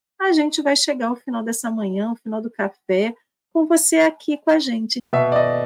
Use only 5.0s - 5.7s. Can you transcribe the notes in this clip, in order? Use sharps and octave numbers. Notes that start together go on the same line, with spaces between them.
B2 E5
D5
D#5